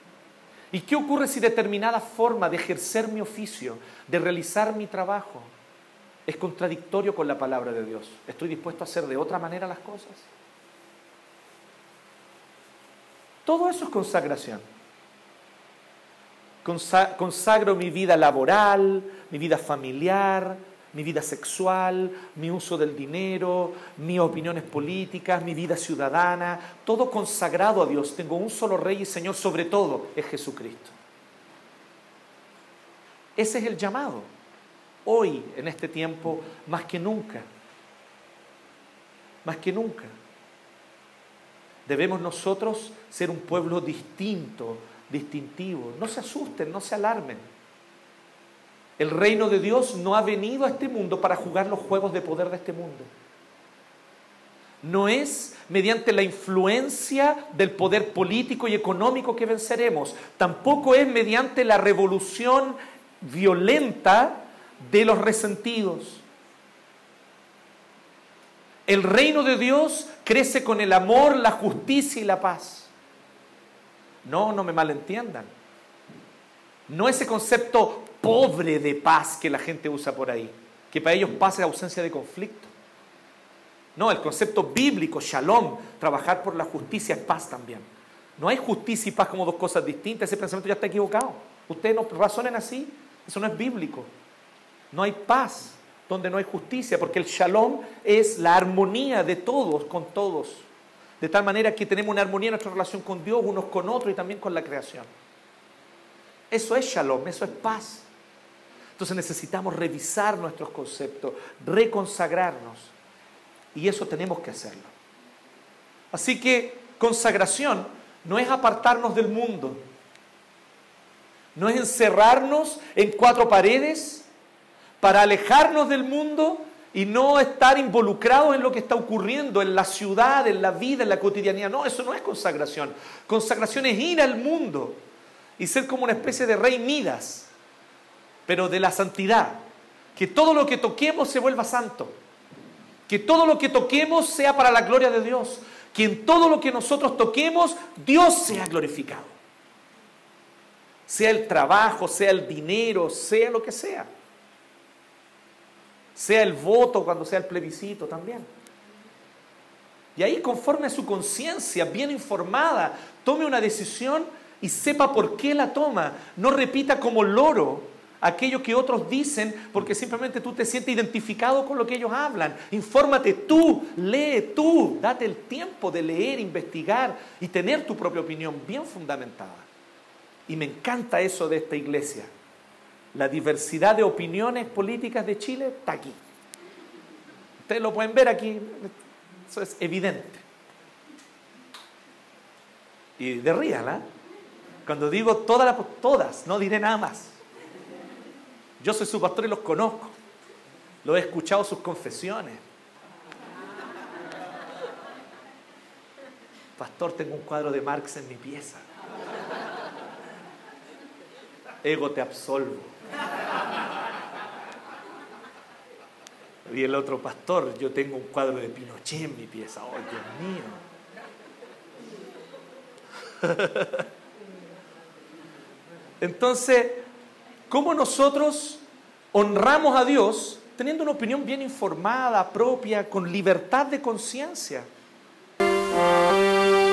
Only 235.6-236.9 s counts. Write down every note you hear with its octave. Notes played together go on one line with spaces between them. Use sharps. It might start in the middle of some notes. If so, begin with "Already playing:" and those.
Already playing: G3 F4
F3 G4
G3